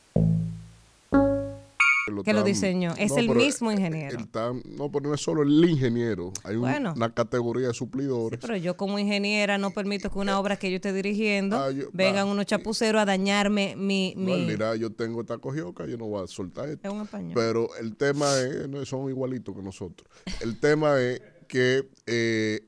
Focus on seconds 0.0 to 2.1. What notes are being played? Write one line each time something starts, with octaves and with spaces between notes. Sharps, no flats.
A1
G#1 C#4
C#6 D#6 F6 C#7 D7